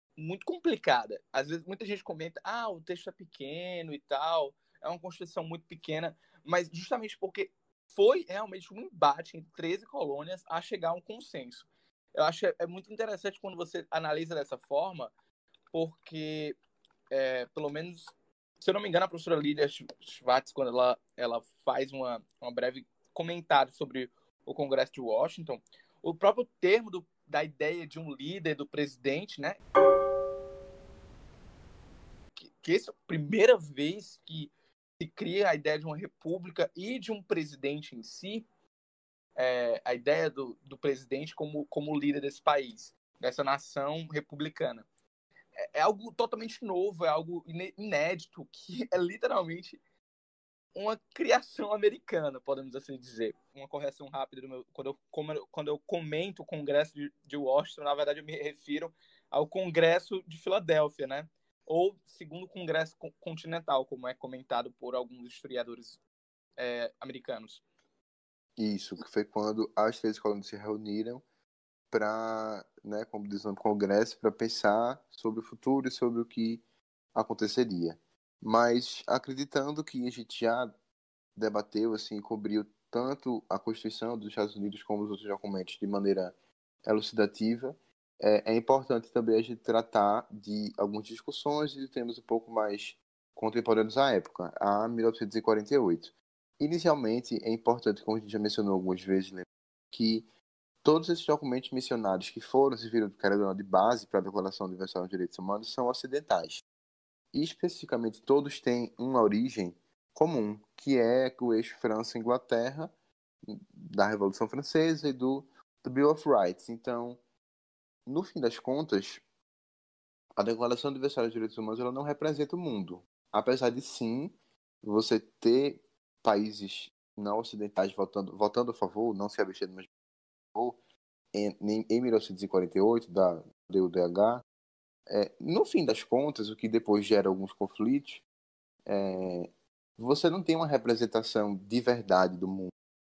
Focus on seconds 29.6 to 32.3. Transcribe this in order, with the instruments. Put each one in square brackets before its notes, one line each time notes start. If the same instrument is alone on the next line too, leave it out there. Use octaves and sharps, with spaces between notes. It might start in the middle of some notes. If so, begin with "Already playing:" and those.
[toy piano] G4 C#5 G5 D6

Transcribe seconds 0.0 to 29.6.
muito complicada. Às vezes muita gente comenta, ah, o texto é pequeno e tal, é uma construção muito pequena, mas justamente porque foi realmente um embate entre 13 colônias a chegar a um consenso. Eu acho que é muito interessante quando você analisa dessa forma, porque, é, pelo menos se eu não me engano, a professora Lilia Schwartz, quando ela, ela faz uma, uma breve comentário sobre o Congresso de Washington, o próprio termo do, da ideia de um líder, do presidente, né?